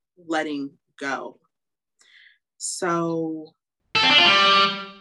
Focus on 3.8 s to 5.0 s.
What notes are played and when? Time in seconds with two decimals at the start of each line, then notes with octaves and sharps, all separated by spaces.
3.95 A4
4.03 C4
4.11 D4
4.18 F4
4.26 G3